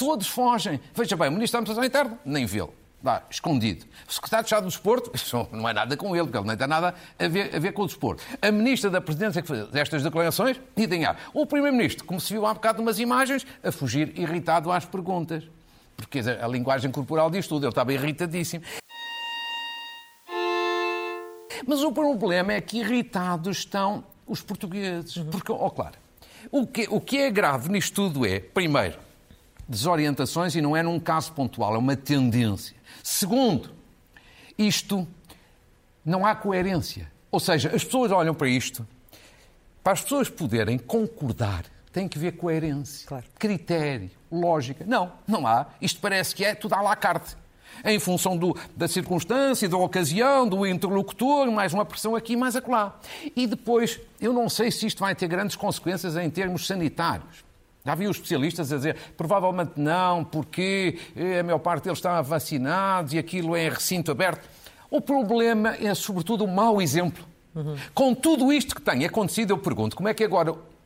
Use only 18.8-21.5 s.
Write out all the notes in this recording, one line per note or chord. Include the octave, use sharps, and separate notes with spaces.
A#5
F4 A4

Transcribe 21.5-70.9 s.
Mas o problema é que irritados estão os portugueses. Porque, ó claro, o que, o que é grave nisto tudo é, primeiro, desorientações e não é num caso pontual, é uma tendência. Segundo, isto não há coerência. Ou seja, as pessoas olham para isto, para as pessoas poderem concordar, tem que haver coerência, Claro. critério, lógica. Não, não há. Isto parece que é tudo à la carte. Em função do- da circunstância, da ocasião, do interlocutor, mais uma pressão aqui, mais acolá. E depois, eu não sei se isto vai ter grandes consequências em termos sanitários. Já vi os especialistas a dizer, provavelmente não, porque eh, a maior parte deles está vacinados e aquilo é recinto aberto. O problema é, sobretudo, o mau exemplo. Com tudo isto que tem acontecido, eu pergunto, como é que agora